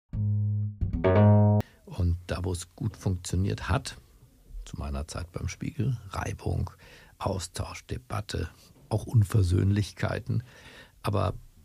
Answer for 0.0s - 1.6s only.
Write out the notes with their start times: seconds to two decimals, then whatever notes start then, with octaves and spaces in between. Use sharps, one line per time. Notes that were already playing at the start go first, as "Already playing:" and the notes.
0.13 G#2
0.81 F#2
0.93 E2
1.04 F#2
1.15 G#2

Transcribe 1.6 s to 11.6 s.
Und da, wo es gut funktioniert hat, zu meiner Zeit beim Spiegel, Reibung, Austausch, Debatte, auch Unversöhnlichkeiten. Aber